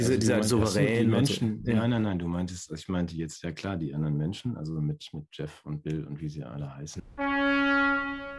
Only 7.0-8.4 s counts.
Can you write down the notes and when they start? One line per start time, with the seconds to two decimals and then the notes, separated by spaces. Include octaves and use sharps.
7.19 C#4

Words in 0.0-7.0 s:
Diese- du dieser meinst, ach so, Souverän Die und Menschen. so, ja. Nein, nein, nein. Du meintest, ich meinte jetzt ja klar die anderen Menschen, also mit, mit Jeff und Bill und wie sie alle heißen.